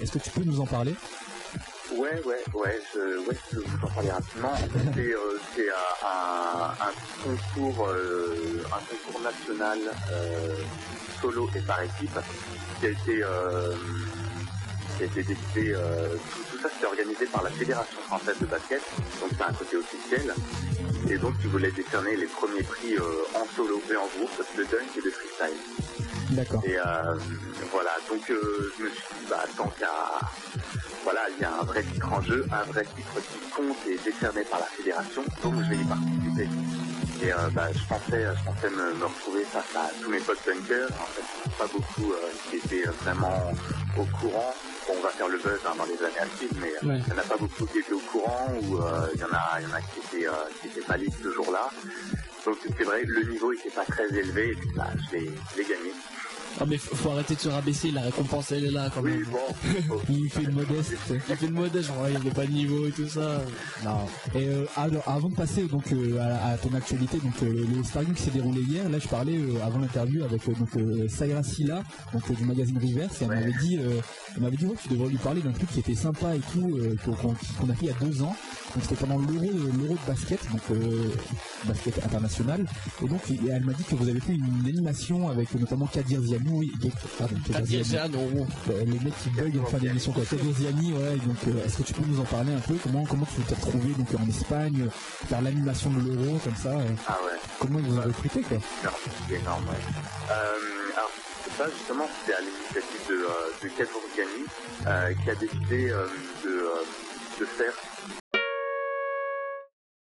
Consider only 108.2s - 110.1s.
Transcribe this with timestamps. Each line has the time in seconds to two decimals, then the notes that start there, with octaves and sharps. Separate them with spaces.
108.34 A#4 C#5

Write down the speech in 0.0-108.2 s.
est-ce que tu peux nous en parler? Ouais, ouais, ouais, je, ouais, je vous en parler rapidement. C'est, euh, c'est un, un concours, euh, un concours national euh, solo et par équipe qui a été, euh, qui a été décidé. euh, tout, tout ça, c'était organisé par la Fédération française de basket, donc c'est un côté officiel. Et donc, ils voulaient décerner les premiers prix euh, en solo et en groupe de dunk et de freestyle. D'accord. Et voilà, donc je me suis dit, bah, tant qu'à... Voilà, il y a un vrai titre en jeu, un vrai titre qui compte et décerné par la fédération, donc je vais y participer. Et euh, bah, je pensais, je pensais me, me retrouver face à tous mes potes dunkers, en fait, pas beaucoup euh, qui étaient vraiment au courant. Bon, on va faire le buzz hein, dans les années à mais euh, Ouais. il n'y en a pas beaucoup qui étaient au courant, ou euh, il y en a, y en a qui étaient, euh, qui étaient pas libres ce jour-là. Donc c'est vrai, le niveau était pas très élevé, et puis bah, je l'ai gagné. Ah mais faut, faut arrêter de se rabaisser, la récompense elle est là quand même. bon. Il fait le modeste. Il fait le genre ouais, il n'y a pas de niveau et tout ça. Non. Et euh, alors, avant de passer donc euh, à, à ton actualité, donc euh, le Star Game qui s'est déroulé hier, là je parlais euh, avant l'interview avec euh, donc euh, Saira Silla, donc euh, du magazine Reverse, et elle m'avait dit, euh, elle m'avait dit ouais, tu devrais lui parler d'un truc qui était sympa et tout, euh, qu'on a fait il y a deux ans. Donc c'était pendant l'euro l'euro de basket, donc euh, basket international. Et donc et elle m'a dit que vous avez fait une animation avec euh, notamment Kadir Ziani, oui, pardon, Kadir Ziani. Ziani, Euh, les mecs qui bug en fin d'émission quoi. Kadir Ziani, ouais, donc euh, est-ce que tu peux nous en parler un peu? Comment comment tu t'es retrouvé donc en Espagne, euh, faire l'animation de l'euro comme ça euh, Ah ouais. Comment ils vous ont recruté quoi? c'est énorme, ouais. Euh, alors, justement, c'était à l'initiative de, euh, de euh, qui a décidé euh, de, de faire